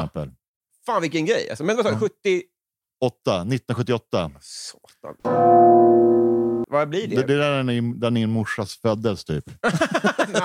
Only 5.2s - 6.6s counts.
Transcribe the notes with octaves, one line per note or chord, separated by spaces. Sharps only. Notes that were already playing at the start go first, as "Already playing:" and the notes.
A#2 D#3 F3 B3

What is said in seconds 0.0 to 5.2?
exempel. Fan vilken grej. Alltså, men vad sa du? 70... 8, 1978. Satan.